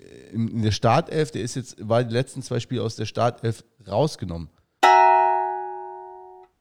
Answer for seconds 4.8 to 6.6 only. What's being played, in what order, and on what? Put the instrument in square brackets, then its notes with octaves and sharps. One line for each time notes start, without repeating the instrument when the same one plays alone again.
[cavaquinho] F#4 E5 G#5 A#5